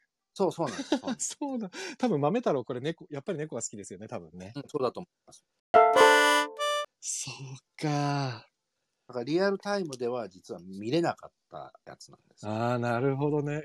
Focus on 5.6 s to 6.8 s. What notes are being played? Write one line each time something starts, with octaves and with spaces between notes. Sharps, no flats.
A4 E5 F5
D4 A4 C5 B5
D5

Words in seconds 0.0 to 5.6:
そうそうなんです。そうなんです そうだ。多分、豆太郎これ猫、やっぱり猫が好きですよね、多分ね。うんそうだと思います。